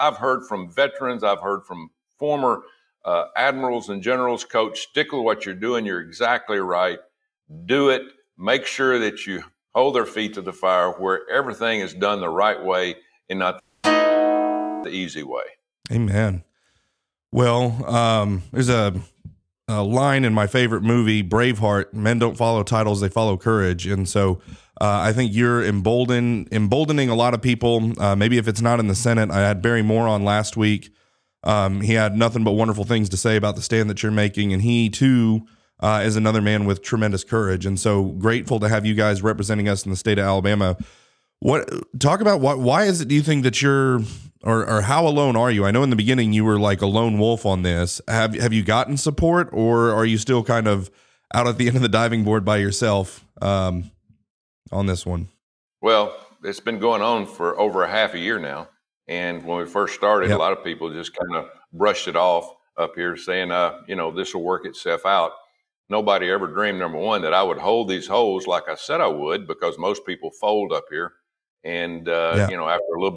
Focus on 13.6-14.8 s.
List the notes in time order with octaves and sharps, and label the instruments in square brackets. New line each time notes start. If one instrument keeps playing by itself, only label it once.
[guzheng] A3 B3 D#4 E4 F#4 D#5